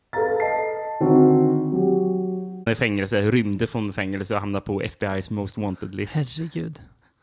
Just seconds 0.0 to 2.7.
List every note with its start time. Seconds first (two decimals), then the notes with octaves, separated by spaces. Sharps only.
0.13 A4 B4 F5 A#5 A6
0.40 D#5 A5 C7
1.00 D3 D#3 C4 D#4 F#4
1.72 F#3 G4